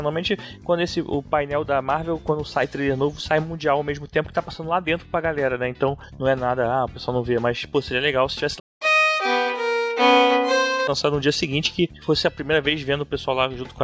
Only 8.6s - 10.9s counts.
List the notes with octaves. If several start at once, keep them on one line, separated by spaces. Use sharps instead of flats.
D#5
B3 G4
A#4
B3 C#4
C5 C6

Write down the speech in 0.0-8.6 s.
Normalmente, quando esse, o painel da Marvel, quando sai trailer novo, sai mundial ao mesmo tempo que tá passando lá dentro pra galera, né? Então não é nada, ah, o pessoal não vê, mas pô, seria legal se tivesse